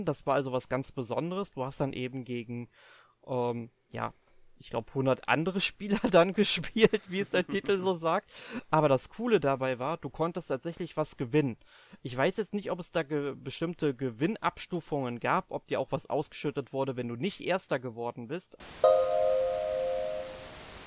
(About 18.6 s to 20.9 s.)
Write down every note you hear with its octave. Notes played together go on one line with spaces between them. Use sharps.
C5 D#5 F5